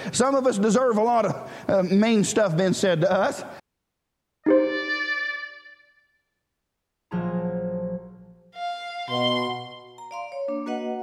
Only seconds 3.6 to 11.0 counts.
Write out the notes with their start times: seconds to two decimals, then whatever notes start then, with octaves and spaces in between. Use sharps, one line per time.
4.46 D#4 G4 C5 D5
7.11 A#1 F3 F#3 G#4 A5 A#5
8.55 F5
9.10 B2 C6
9.98 A#5
10.11 D5 F5 C6
10.32 C#5
10.48 A#3 D4
10.66 A#3 F#4 B4 D#5 F#5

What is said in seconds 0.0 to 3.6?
Some of us deserve a lot of uh, mean stuff being said to us,